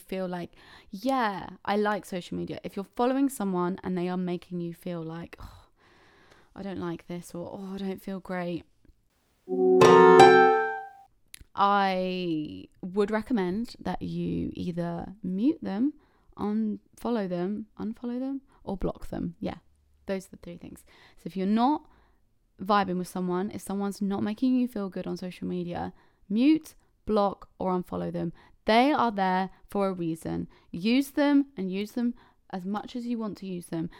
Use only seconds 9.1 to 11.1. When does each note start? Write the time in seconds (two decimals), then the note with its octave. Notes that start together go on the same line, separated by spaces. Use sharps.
9.48 F#3 C4 F#4
9.81 F3 A4 A#4
10.19 G5